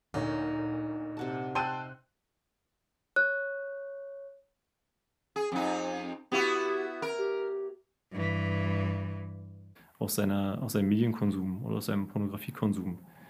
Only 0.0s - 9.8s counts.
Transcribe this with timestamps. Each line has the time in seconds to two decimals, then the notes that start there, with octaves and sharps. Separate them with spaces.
0.14 D2 A#2 D#4 C#5
1.17 C3 F#5 A5
1.55 C4 G5 A5 C6 E6 F#6 D#7
3.16 C#5 F#6
5.36 G#4
5.52 F2 D#4
6.32 B3 E4 F#4 G4
7.02 A#4
7.18 G4
8.12 G2 E3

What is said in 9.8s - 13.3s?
aus, seiner, aus seinem Medienkonsum oder aus seinem Pornografiekonsum